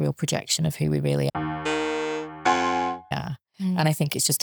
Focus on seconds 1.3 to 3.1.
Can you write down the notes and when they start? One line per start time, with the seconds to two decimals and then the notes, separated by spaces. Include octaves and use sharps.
1.35 D#2
1.66 D#3
2.45 F2 F#5 G#5 C6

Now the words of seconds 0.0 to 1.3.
real projection of who we really